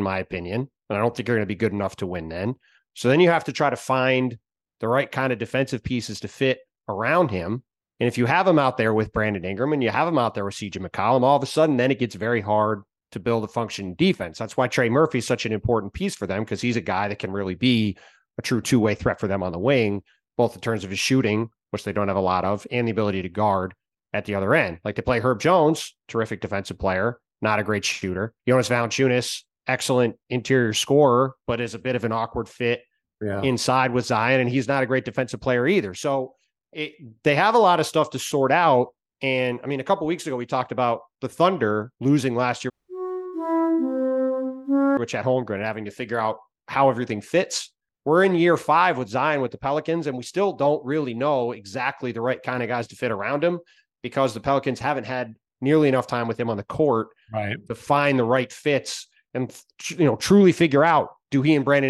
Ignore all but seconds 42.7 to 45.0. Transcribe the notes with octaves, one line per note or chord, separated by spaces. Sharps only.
F#4
E4
C4
C#4